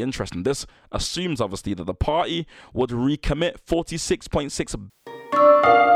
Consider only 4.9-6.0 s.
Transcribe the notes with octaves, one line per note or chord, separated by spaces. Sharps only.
A#4
D4 C#6 E6
A#4 F5 D#6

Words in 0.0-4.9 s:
interesting. This assumes obviously that the party would recommit 46.6